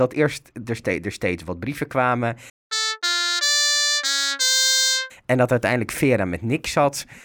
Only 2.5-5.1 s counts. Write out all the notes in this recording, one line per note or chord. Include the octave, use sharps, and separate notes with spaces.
A4
F4
D5
C#4
C5